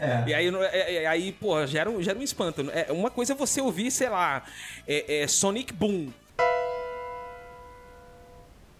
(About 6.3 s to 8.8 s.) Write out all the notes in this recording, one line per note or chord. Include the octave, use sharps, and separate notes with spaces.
B4 E5 F5 B5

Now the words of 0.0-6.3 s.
É. E aí, é, aí pô, gera um, gera um espanto. É, uma coisa é você ouvir, sei lá, é, é Sonic Boom